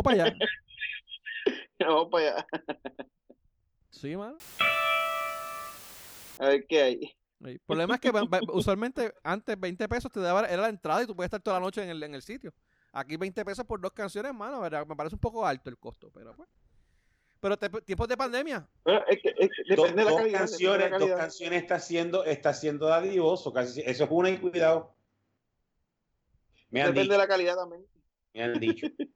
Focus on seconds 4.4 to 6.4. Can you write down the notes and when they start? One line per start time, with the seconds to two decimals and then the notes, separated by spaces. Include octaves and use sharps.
4.61 D5 E5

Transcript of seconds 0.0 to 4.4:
para allá. Vamos para allá. Sí, mano.